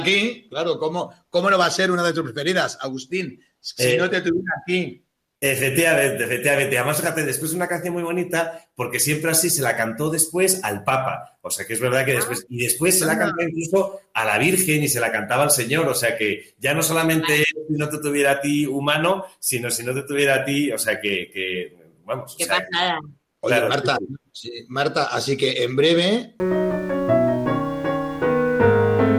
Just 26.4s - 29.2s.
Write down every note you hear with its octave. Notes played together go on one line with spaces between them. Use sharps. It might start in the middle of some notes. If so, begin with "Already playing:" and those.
Already playing: F#3
D#4 D#5
F#3 D4 D5
C#4 C#5
B2 E4 E5
D#4 D#5
D#3 C#4 C#5
D#3 C#4 C#5
D#3 B3 B4
G#2 A#3 A#4
A3 C4 A4